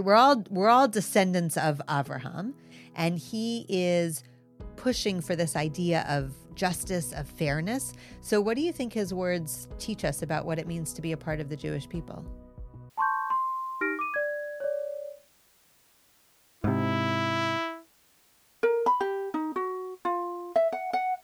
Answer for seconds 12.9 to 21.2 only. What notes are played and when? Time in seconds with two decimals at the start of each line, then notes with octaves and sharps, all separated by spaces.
12.97 A5 C6 C#6 G6
13.30 C6
13.81 D#4 G4 F6 A#6 D7
13.99 D6 D#7
14.14 D5 G#6
14.60 C#5 D5
16.64 G#2 C3 E4
18.63 A#4
18.86 B5
19.01 G4
19.34 D#4
19.56 F#4
20.05 F4
20.56 E5
20.72 F#5
20.93 F#5